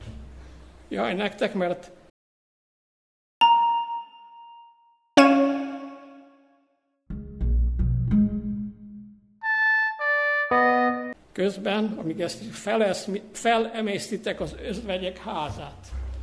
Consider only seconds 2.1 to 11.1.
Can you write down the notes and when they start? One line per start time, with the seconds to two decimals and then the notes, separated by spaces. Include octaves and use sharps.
3.41 A#5
5.17 C#4 C#5 F5 G#6 D#7 E7
7.10 C#2
7.41 A#1
7.79 B2 F3
8.07 A2 G#3
9.43 A5
10.00 D5
10.51 B3 D#5